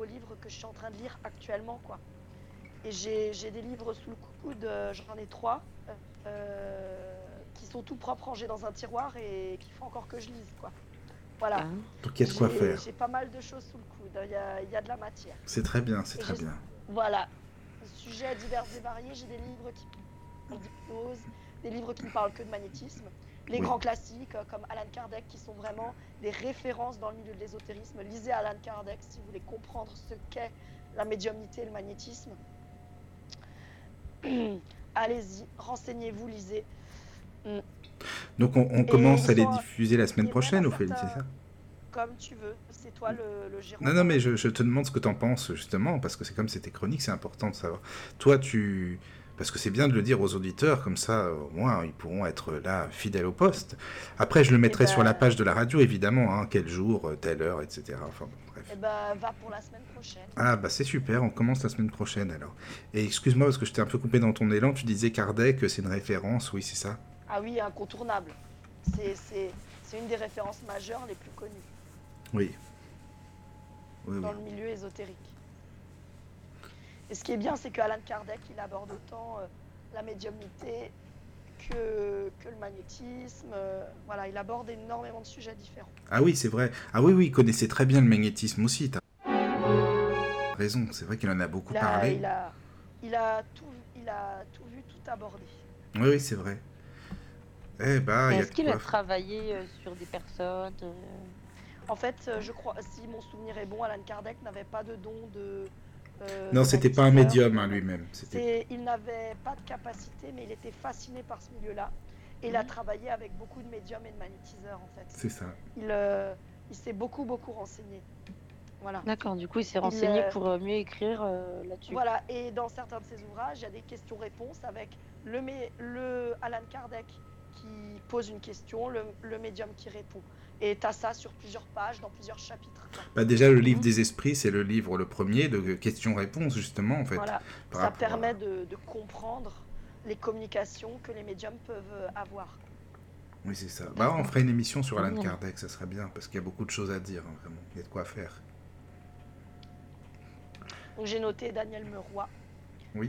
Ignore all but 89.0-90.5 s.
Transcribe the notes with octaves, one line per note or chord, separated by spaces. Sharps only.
G#3 A3 B3 C#4 F#4 G4
A#1 G3 G#3 F#4 A4 C#5
C#5 G#5